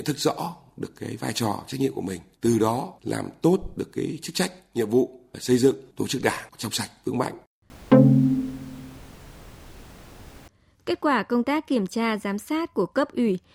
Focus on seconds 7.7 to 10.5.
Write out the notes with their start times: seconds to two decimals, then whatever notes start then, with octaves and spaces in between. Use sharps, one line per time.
7.91 C#3 A3 C4 C#4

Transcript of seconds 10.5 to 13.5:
Kết quả công tác kiểm tra giám sát của cấp ủy,